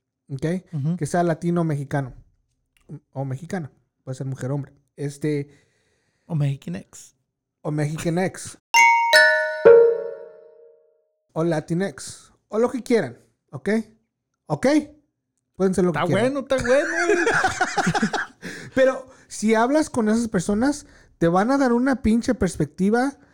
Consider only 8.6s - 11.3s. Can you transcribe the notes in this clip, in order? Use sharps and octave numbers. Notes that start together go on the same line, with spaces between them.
A#5 C7 C#7
D#5 F#6 A6
A4 A#4 C#5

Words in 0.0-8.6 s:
¿Ok? Que sea latino o mexicano. O mexicana. Puede ser mujer o hombre. Este. O Mexicanex. O Mexicanex.